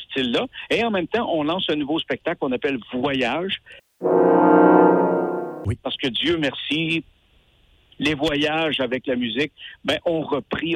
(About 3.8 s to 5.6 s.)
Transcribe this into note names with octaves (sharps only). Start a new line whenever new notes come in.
B1 F#2 D#3 F3 B3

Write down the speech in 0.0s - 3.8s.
styles-là. Et en même temps, on lance un nouveau spectacle qu'on appelle Voyage,